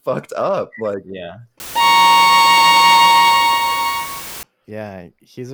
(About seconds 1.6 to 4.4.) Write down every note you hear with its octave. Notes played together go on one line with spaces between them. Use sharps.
A#5 C#6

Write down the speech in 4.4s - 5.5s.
Yeah, he's